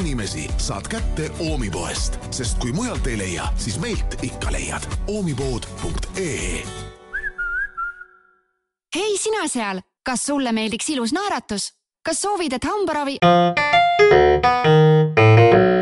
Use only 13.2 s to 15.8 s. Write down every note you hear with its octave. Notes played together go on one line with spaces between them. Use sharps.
F3
D4
F5
G#4
D2
B3
D#3
A2
A#2
B1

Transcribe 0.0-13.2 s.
inimesi, saad kätte Oomi poest, sest kui mujalt ei leia, siis meilt ikka leiad. oomipood.ee hei sina seal, kas sulle meeldiks ilus naeratus? kas soovid, et hambaravi